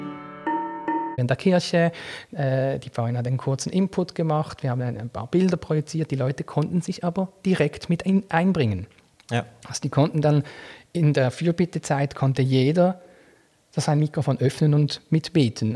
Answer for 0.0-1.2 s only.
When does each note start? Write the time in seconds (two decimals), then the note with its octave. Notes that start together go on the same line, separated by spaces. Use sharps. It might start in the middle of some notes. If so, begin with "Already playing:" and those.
Already playing: D3 F#3 D4 A4
0.47 E4
0.88 E4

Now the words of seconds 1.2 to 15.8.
in der Kirche, äh, die Pfarrerin hat einen kurzen Input gemacht, wir haben ein, ein, paar Bilder projiziert, die Leute konnten sich aber direkt mit ein, einbringen. Ja. Also die konnten dann in der Fürbittezeit konnte jeder das ein Mikrofon öffnen und mitbeten.